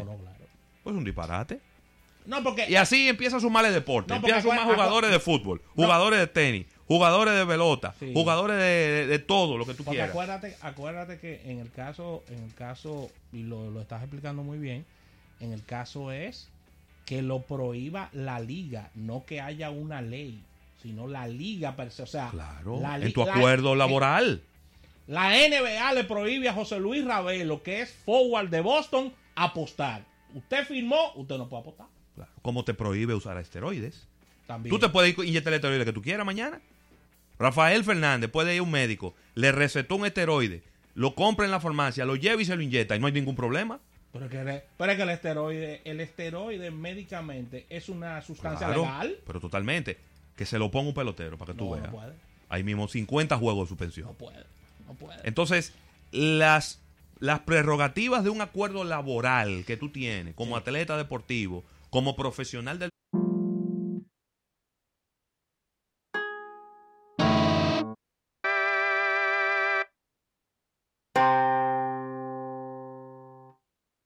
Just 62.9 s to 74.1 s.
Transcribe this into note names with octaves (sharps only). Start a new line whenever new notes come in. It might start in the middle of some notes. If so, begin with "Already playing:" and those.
F3 G3 A3 F4
G#4
F#2 A2 D3 E3 D#4 E4
G4 D5 E5 G5 B5 D6
C3 C4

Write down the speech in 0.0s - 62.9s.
no, no, claro. Pues es un disparate. No, porque Y así empieza a sumar el deporte. No, empieza a sumar acu- jugadores de fútbol, jugadores de tenis, jugadores de pelota, Sí. jugadores de, de- de todo lo que tú Porque quieras. acuérdate, acuérdate que en el caso, en el caso, y lo, lo estás explicando muy bien, en el caso es que lo prohíba la liga, no que haya una ley, sino la liga per se. O sea, Claro, la en tu la- acuerdo que- laboral. La NBA le prohíbe a José Luis Ravelo, que es forward de Boston, apostar. Usted firmó, usted no puede apostar. Claro. Como te prohíbe usar esteroides. También. Tú te puedes inyectar el esteroide que tú quieras mañana. Rafael Fernández puede ir a un médico, le recetó un esteroide, lo compra en la farmacia, lo lleva y se lo inyecta y no hay ningún problema. Pero, que, pero es que el esteroide, el esteroide médicamente es una sustancia Claro, legal. Pero totalmente. Que se lo ponga un pelotero para que tú No, no veas. puede. Ahí mismo 50 juegos de suspensión. No puede. No puede. Entonces, las, las prerrogativas de un acuerdo laboral que tú tienes como atleta deportivo, como profesional del